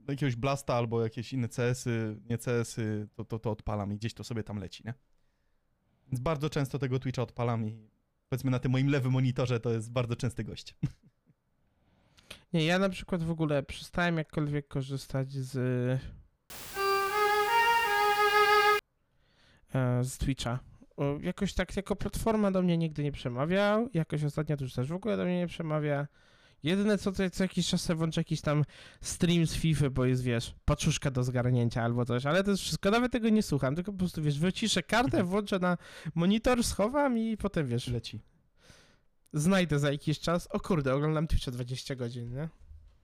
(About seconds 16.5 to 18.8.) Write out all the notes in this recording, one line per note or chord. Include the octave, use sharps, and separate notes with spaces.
G4
G#4
A#4
G#4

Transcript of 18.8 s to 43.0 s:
e, z Twitcha. Jakoś tak jako platforma do mnie nigdy nie przemawiał, jakoś ostatnio to już też w ogóle do mnie nie przemawia. Jedyne co to co jakiś czas włączę jakiś tam stream z FIFA, bo jest, wiesz, paczuszka do zgarnięcia albo coś, ale to jest wszystko, nawet tego nie słucham, tylko po prostu, wiesz, wyciszę kartę, włączę na monitor, schowam i potem, wiesz, Leci. znajdę za jakiś czas, o kurde, oglądam Twitcha 20 godzin, nie?